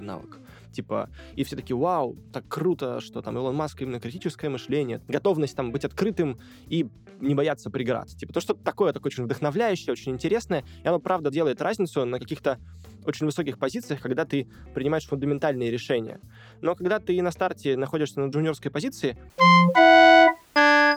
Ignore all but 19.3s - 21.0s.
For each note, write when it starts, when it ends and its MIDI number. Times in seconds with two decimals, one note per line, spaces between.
19.40 19.68 53
19.40 19.63 84
19.76 20.27 64
19.76 20.27 76
19.76 20.28 78
20.56 20.92 62
20.56 20.91 92